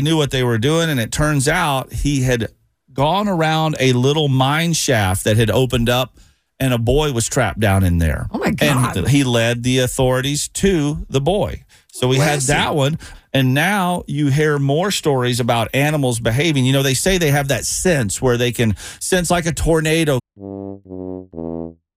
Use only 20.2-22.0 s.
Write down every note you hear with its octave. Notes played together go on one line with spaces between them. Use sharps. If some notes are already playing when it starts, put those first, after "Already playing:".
G2
F#2
E2